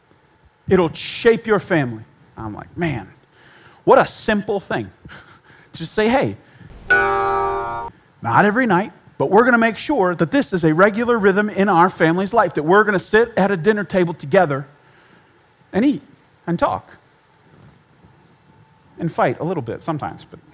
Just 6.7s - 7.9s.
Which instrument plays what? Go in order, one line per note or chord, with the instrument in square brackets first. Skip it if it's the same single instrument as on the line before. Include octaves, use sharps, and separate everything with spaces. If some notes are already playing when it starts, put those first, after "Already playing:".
[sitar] A#2 [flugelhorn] G4 [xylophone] F#6